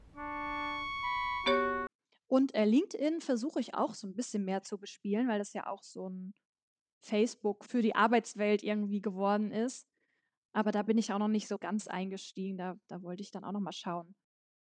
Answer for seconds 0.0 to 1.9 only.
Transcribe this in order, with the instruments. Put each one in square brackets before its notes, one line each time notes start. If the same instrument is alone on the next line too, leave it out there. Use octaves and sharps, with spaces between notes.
[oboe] D4 [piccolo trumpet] C#6
[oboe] B5
[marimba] B3 G4 C#5 [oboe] F#4